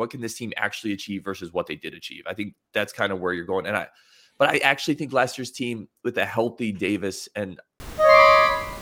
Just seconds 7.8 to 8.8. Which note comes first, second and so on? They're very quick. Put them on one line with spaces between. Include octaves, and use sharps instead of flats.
D#5 C#5 C6 D6 B5